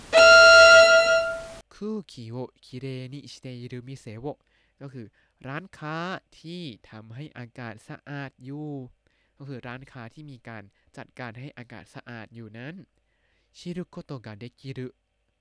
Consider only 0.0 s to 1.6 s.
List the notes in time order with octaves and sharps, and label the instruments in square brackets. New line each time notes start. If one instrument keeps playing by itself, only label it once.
[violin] E5 F6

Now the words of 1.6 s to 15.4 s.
空気をきれいにしている店をก็คือร้านค้าที่ทำให้อากาศสะอาดอยู่ก็คือร้านค้าที่มีการจัดการให้อากาศสะอาดอยู่นั้น知ることができる